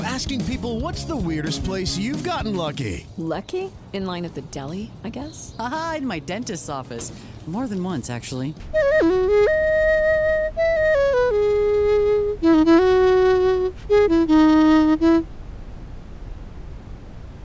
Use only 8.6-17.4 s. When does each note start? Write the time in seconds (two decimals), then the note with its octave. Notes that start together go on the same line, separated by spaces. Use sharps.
8.74 D#5
8.82 C#5
8.91 D#5
9.01 E4
9.10 F#4
9.28 G#4
9.47 D#5
10.57 E5
10.76 D#5
10.95 C#5
11.13 B4
11.31 G#4
12.42 E4
12.54 D#4
12.65 E4
12.79 F#4
13.90 G#4
14.09 E4
14.28 D#4
15.00 E4